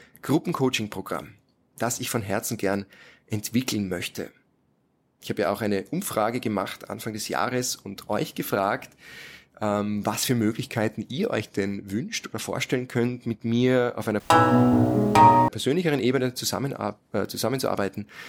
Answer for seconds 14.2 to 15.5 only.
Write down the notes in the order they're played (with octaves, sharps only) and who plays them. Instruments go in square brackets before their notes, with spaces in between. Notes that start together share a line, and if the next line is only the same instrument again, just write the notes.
[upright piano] B1 [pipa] E3
[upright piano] B2
B1
G#3
[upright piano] B1 [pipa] D#3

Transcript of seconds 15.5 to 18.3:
persönlicheren Ebene zusammen, äh, zusammenzuarbeiten.